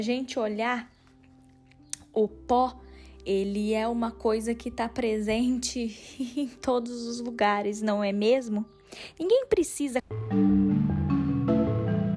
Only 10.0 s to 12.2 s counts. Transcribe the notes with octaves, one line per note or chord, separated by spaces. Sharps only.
A2
G3 D4 A4
D2
D3 A3
E2
C#3 F#3 C#4
B2
A3 E4 B4 E5
A2
E3 G3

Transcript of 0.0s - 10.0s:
gente olhar o pó, ele é uma coisa que está presente em todos os lugares, não é mesmo? Ninguém precisa